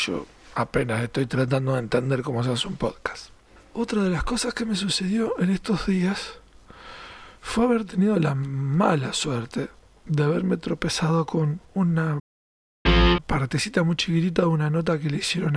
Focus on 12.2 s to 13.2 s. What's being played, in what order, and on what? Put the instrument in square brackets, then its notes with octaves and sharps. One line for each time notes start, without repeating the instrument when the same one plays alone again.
[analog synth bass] A1 [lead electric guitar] F2 F3